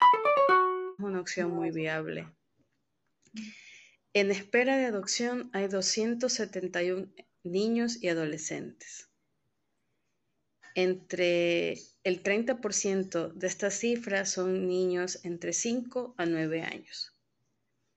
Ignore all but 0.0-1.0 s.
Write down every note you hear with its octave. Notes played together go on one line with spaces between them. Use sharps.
B5
A4
D5
C#5
F#4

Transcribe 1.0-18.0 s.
una opción muy viable. En espera de adopción hay 271 niños y adolescentes. Entre el 30% de estas cifras son niños entre 5 a 9 años.